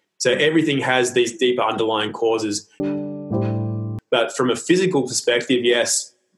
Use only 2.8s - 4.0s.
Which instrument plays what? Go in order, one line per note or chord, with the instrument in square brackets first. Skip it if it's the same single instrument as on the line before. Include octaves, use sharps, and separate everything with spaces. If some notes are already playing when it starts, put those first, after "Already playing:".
Already playing: [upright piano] D3 G3 D4 G4
A2 G3 E4 G4 C5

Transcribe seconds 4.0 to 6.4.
But from a physical perspective, yes,